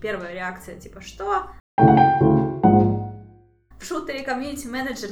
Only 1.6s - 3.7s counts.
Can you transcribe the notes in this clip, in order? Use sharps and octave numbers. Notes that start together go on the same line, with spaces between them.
D2 C#3 E3 A3 G5
F#5
G5
D2 C#3 E3 A3
A#1 G#2 F3 G#3 F#5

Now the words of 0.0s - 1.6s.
первая реакция, типа, что?